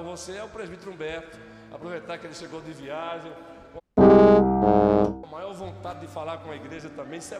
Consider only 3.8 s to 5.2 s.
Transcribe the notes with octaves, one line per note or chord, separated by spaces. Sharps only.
C2 G#3 G4
G#2